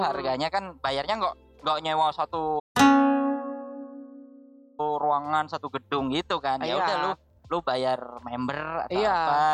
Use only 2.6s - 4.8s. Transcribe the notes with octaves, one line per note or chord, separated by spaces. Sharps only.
B3 C#4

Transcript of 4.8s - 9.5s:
ruangan, satu gedung gitu kan. Ya Iya. udah lu lu bayar member atau Iya. apa